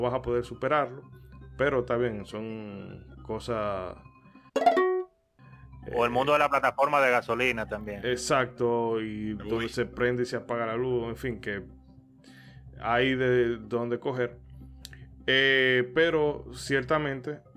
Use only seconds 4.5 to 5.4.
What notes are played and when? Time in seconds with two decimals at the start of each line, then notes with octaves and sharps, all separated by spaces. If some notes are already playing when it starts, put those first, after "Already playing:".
4.56 C#5
4.61 E5
4.66 F5
4.71 E5
4.77 F#4